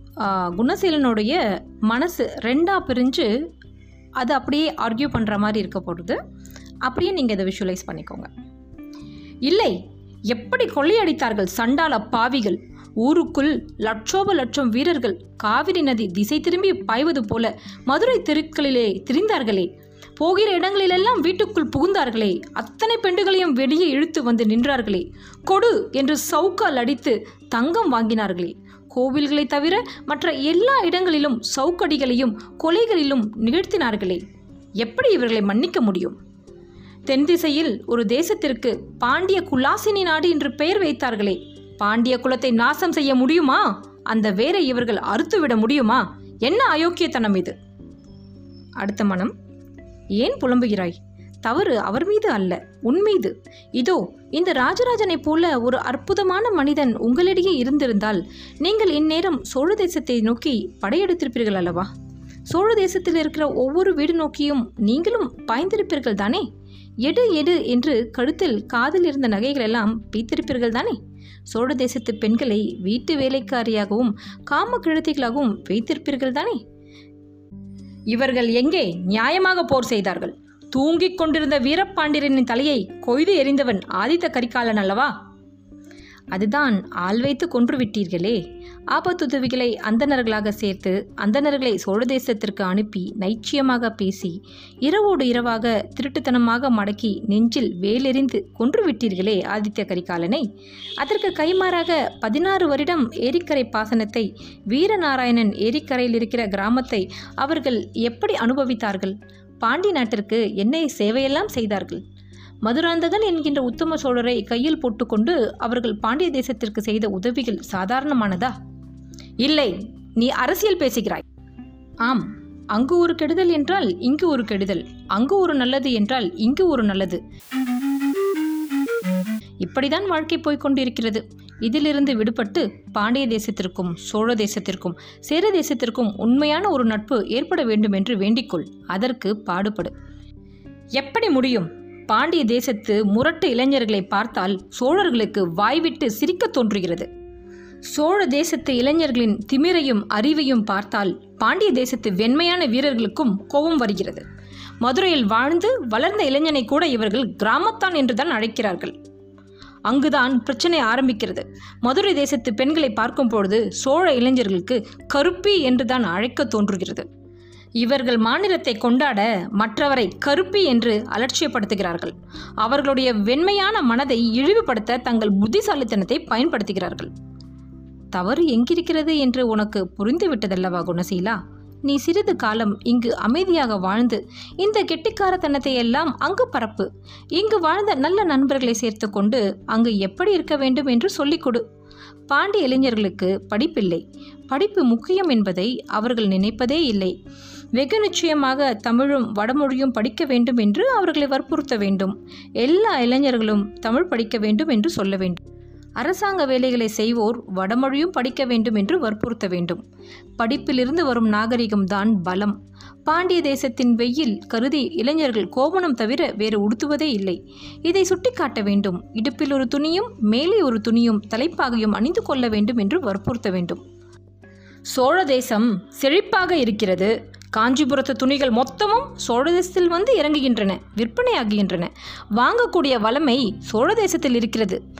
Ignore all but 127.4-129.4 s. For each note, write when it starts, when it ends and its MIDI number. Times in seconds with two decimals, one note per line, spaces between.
127.52 127.62 60
127.66 127.81 59
127.81 127.98 61
128.00 128.13 61
128.15 128.32 67
128.35 128.64 63
128.70 128.83 61
128.87 128.98 70
129.03 129.21 54
129.26 129.34 57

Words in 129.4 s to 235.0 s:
இப்படிதான் வாழ்க்கை போய்கொண்டிருக்கிறது இதிலிருந்து விடுபட்டு பாண்டிய தேசத்திற்கும் சோழ தேசத்திற்கும் சேர தேசத்திற்கும் உண்மையான ஒரு நட்பு ஏற்பட வேண்டும் என்று வேண்டிக்கொள் அதற்கு பாடுபடு. எப்படி முடியும்? பாண்டிய தேசத்து முரட்டு இளைஞர்களை பார்த்தால் சோழர்களுக்கு வாய்விட்டு சிரிக்கத் தோன்றுகிறது. சோழ தேசத்து இளைஞர்களின் திமிரையும் அறிவையும் பார்த்தால் பாண்டிய தேசத்து வெண்மையான வீரர்களுக்கும் கோபம் வருகிறது. மதுரையில் வாழ்ந்து வளர்ந்த இளைஞனை கூட இவர்கள் கிராமத்தான் என்றுதான் அழைக்கிறார்கள். அங்குதான் பிரச்சனை ஆரம்பிக்கிறது. மதுரை தேசத்து பெண்களை பார்க்கும் பொழுது சோழ இளைஞர்களுக்கு கருப்பி என்றுதான் அழைக்க தோன்றுகிறது. இவர்கள் மாநிலத்தை கொண்டாட மற்றவரை கருப்பி என்று அலட்சியப்படுத்துகிறார்கள். அவர்களுடைய வெண்மையான மனதை இழிவுபடுத்த தங்கள் புத்திசாலித்தனத்தை பயன்படுத்துகிறார்கள். தவறு எங்கிருக்கிறது என்று உனக்கு புரிந்துவிட்டதல்லவா குணசீலா? நீ சிறிது காலம் இங்கு அமைதியாக வாழ்ந்து இந்த கெட்டிக்காரத்தனத்தை எல்லாம் அங்கு பரப்பு. இங்கு வாழ்ந்த நல்ல நண்பர்களை சேர்த்து கொண்டு அங்கு எப்படி இருக்க வேண்டும் என்று சொல்லிக் கொடு. பாண்டிய இளைஞர்களுக்கு படிப்பில்லை. படிப்பு முக்கியம் என்பதை அவர்கள் நினைப்பதே இல்லை. வெகு நிச்சயமாக தமிழும் வடமொழியும் படிக்க வேண்டும் என்று அவர்களை வற்புறுத்த வேண்டும். எல்லா இளைஞர்களும் தமிழ் படிக்க வேண்டும் என்று சொல்ல வேண்டும். அரசாங்க வேலைகளை செய்வோர் வடமொழியும் படிக்க வேண்டும் என்று வற்புறுத்த வேண்டும். படிப்பிலிருந்து வரும் நாகரிகம்தான் பலம். பாண்டிய தேசத்தின் வெயில் கருதி இளைஞர்கள் கோவணம் தவிர வேறு உடுத்துவதே இல்லை. இதை சுட்டிக்காட்ட வேண்டும். இடுப்பில் ஒரு துணியும் மேலே ஒரு துணியும் தலைப்பாகையும் அணிந்து கொள்ள வேண்டும் என்று வற்புறுத்த வேண்டும். சோழ தேசம் செழிப்பாக இருக்கிறது. காஞ்சிபுரத்து துணிகள் மொத்தமும் சோழ தேசத்தில் வந்து இறங்குகின்றன விற்பனையாகுகின்றன. வாங்கக்கூடிய வளமை சோழ தேசத்தில் இருக்கிறது.